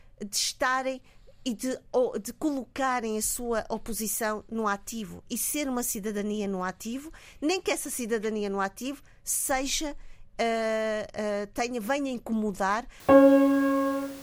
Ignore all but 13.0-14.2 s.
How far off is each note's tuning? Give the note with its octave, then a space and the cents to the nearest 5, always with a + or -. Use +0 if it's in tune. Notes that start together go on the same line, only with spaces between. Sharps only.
C#4 +0 C#5 -35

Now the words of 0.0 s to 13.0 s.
de estarem e de, de colocarem a sua oposição no ativo e ser uma cidadania no ativo, nem que essa cidadania no ativo seja. Uh, uh, tenha, venha incomodar,